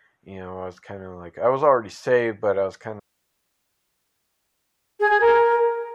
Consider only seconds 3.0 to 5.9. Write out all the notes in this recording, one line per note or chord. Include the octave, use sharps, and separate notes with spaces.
G#4
G#4
A#4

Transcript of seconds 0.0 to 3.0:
You know, I was kind of like, I was already saved, but I was kind